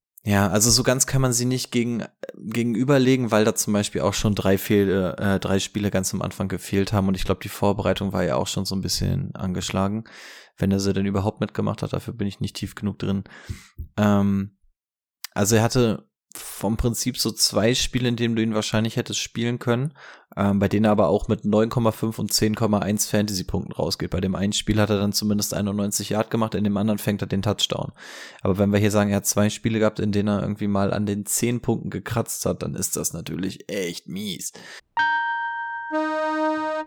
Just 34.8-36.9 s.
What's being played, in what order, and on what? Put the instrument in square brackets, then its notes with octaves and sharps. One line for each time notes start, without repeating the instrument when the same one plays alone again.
[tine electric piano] A#5 G6
[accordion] D#4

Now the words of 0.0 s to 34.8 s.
ja, also so ganz kann man sie nicht gegen, gegenüberlegen, weil da zum Beispiel auch schon drei Fehl, äh, drei Spiele ganz am Anfang gefehlt haben und ich glaube, die Vorbereitung war ja auch schon so ein bisschen angeschlagen, wenn er sie denn überhaupt mitgemacht hat, dafür bin ich nicht tief genug drin. Ähm, also er hatte vom Prinzip so zwei Spiele, in denen du ihn wahrscheinlich hättest spielen können, ähm, bei denen er aber auch mit 9,5 und 10,1 Fantasy-Punkten rausgeht. Bei dem einen Spiel hat er dann zumindest 91 Yard gemacht, in dem anderen fängt er den Touchdown. Aber wenn wir hier sagen, er hat zwei Spiele gehabt, in denen er irgendwie mal an den 10 Punkten gekratzt hat, dann ist das natürlich echt mies.